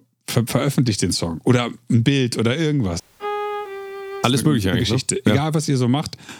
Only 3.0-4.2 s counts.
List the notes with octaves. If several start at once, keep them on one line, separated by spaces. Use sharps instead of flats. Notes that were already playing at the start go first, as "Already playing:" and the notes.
G#4
G4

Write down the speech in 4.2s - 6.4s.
Alles mögliche Eine eigentlich, ne? Geschichte. Ja. Egal, was ihr so macht,